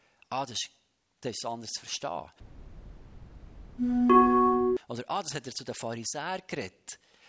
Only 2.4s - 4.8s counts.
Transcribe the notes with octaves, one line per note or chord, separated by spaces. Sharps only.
B3
F#4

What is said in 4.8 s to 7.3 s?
Oder, ah, das hat er zu den Pharisäern geredet.